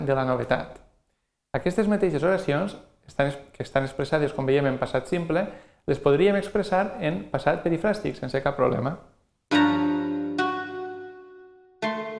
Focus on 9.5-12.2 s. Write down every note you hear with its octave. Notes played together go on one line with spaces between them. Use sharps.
G2 F3 G3 C#5 A#5
F#4
A3 C6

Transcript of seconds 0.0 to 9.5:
de la novetat. Aquestes mateixes oracions, que estan expressades, com veiem, en passat simple, les podríem expressar en passat perifràstic, sense cap problema.